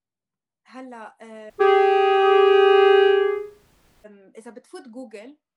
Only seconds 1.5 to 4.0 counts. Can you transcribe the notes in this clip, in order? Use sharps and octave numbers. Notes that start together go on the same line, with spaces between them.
G4 G#4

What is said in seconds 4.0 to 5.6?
إذا بتفوت جوجل